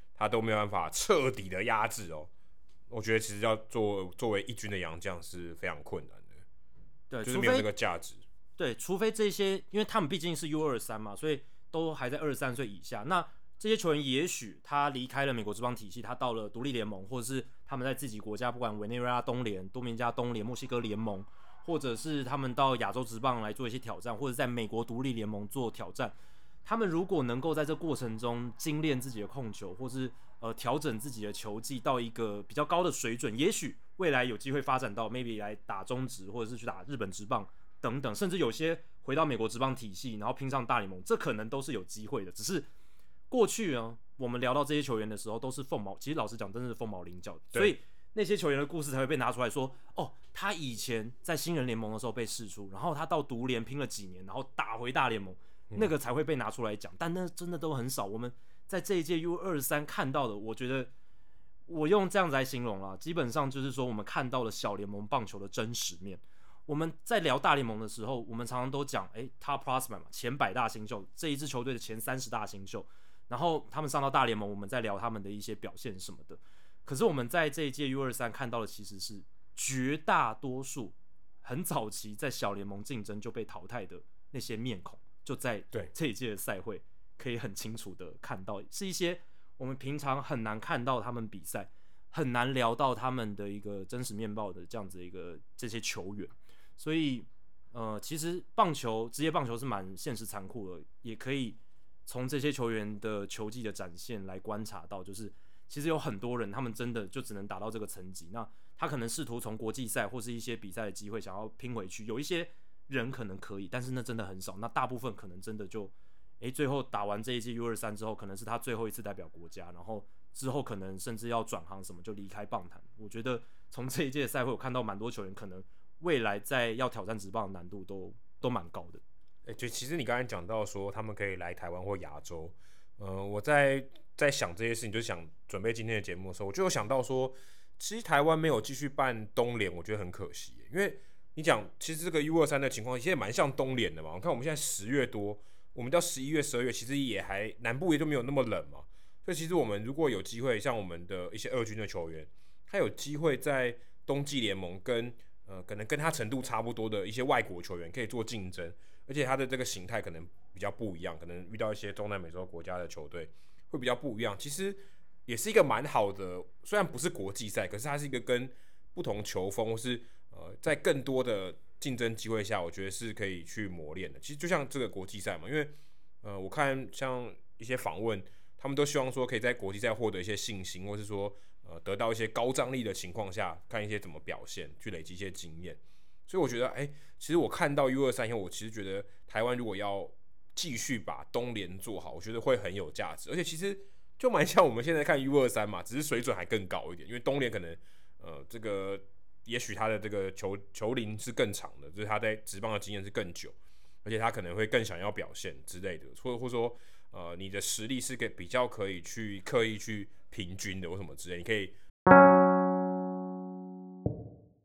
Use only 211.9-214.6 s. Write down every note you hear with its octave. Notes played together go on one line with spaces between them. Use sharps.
F#3 C#4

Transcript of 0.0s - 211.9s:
他都没有办法彻底的压制哦，我觉得其实要做作为一军的洋将是非常困难的，对，就是没有那个价值。对，除非这些，因为他们毕竟是 U 二三嘛，所以都还在二十三岁以下。那这些球员也许他离开了美国职棒体系，他到了独立联盟，或者是他们在自己国家，不管委内瑞拉东联、多米加东联、墨西哥联盟，或者是他们到亚洲职棒来做一些挑战，或者在美国独立联盟做挑战。他们如果能够在这过程中精炼自己的控球，或是呃调整自己的球技到一个比较高的水准，也许未来有机会发展到 maybe 来打中职，或者是去打日本职棒 等等，甚至有些回到美国职棒体系，然后拼上大联盟，这可能都是有机会的。只是过去呢，我们聊到这些球员的时候，都是凤毛，其实老实讲，真的是凤毛麟角，所以那些球员的故事才会被拿出来说，哦，他以前在新人联盟的时候被试出，然后他到独联拼了几年，然后打回大联盟。那个才会被拿出来讲，但那真的都很少。我们 在这一届 U 二三看到的，我觉得 我用这样子来形容啊，基本上就是说我们看到了小联盟棒球的真实面。我们在聊大联盟的时候，我们常常都讲，诶，Top Prospect 嘛，前百大新秀，这一支球队的前三十大新秀，然后他们上到大联盟，我们在聊他们的一些表现什么的。可是我们在这一届 U 二三看到的其实是 绝大多数很早期在小联盟竞争就被淘汰的那些面孔，就在对这一届的赛会可以很清楚的看到，是一些我们平常很难看到他们比赛，很难聊到他们的一个真实面貌的这样子一个这些球员。所以，呃，其实棒球职业棒球是蛮现实残酷的，也可以从这些球员的球技的展现来观察到，就是其实有很多人他们真的就只能达到这个层级。那他可能试图从国际赛或是一些比赛的机会想要拼回去，有一些人可能可以，但是那真的很少。那大部分可能真的就，诶，最后打完这一届 U 二三之后，可能是他最后一次代表国家，然后之后可能甚至要转行什么就离开棒坛。我觉得从这一届赛会，我看到蛮多球员可能。未来在要挑战职棒的难度都都蛮高的。哎、欸，就其实你刚才讲到说他们可以来台湾或亚洲，呃，我在在想这些事情，就想准备今天的节目的时候，我就有想到说，其实台湾没有继续办冬联，我觉得很可惜。因为 你讲，其实这个 U 二三的情况，其实也蛮像冬联的嘛。你看我们现在十月多，我们到十一月、十二月，其实也还南部也就没有那么冷嘛。所以其实我们如果有机会，像我们的一些二军的球员，他有机会在冬季联盟跟呃，可能跟他程度差不多的一些外国球员可以做竞争，而且他的这个形态可能比较不一样，可能遇到一些中南美洲国家的球队会比较不一样。其实也是一个蛮好的，虽然不是国际赛，可是它是一个跟不同球风或是呃，在更多的竞争机会下，我觉得是可以去磨练的。其实就像这个国际赛嘛，因为呃，我看像一些访问。他们都希望说可以在国际赛获得一些信心，或是说呃得到一些高张力的情况下，看一些怎么表现，去累积一些经验。所以我觉得，哎、其实我看到 U 二三以后，我其实觉得台湾如果要 继续把东联做好，我觉得会很有价值。而且其实 就蛮像我们现在看 U 二三嘛，只是水准还更高一点，因为东联可能 呃这个也许他的这个球球龄是更长的，就是他在职棒的经验是更久。而且他可能会更想要表现之类的，或者或者说，呃，你的实力是个比较可以去刻意去平均的，或什么之类，你可以